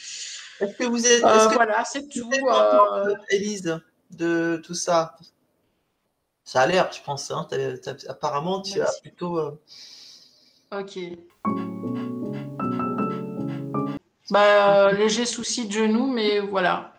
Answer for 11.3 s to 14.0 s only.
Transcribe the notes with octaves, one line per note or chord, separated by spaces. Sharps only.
A2 F#3 C#4 C#6
B2 A3 C#4
C#3 G#3 D4
B2 F#3 C#4 E6
E6
C#3 F#3 A3 D4 E6
C#3 E3 G#3 C#4
D3 G#3 C#4 D6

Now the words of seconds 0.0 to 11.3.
Est-ce que vous êtes. Euh, voilà, c'est tout. Élise, de tout ça? Ça a l'air, je pense. Hein, apparemment, tu as plutôt. Euh, ok.